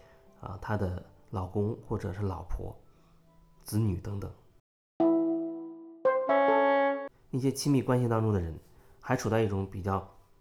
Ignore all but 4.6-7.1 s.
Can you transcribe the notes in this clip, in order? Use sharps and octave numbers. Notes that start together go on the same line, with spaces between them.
E4
C5
C#4 E5
A4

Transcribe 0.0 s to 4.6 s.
啊，他的老公或者是老婆、子女等等。